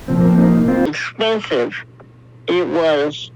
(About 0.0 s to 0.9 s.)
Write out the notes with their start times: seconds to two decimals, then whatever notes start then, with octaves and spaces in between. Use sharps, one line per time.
0.08 C2 A#2 F3 C4
0.21 A#3
0.29 C4
0.38 A#3 D#4
0.68 C4 F4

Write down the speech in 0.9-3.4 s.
expensive it was